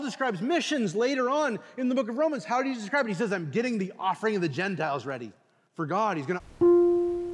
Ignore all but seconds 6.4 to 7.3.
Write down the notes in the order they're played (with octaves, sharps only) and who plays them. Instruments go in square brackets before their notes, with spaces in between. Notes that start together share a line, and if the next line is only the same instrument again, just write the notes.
[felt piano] F4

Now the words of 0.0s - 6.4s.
describes missions later on in the book of Romans, how do you describe it? He says, I'm getting the offering of the Gentiles ready for God. He's going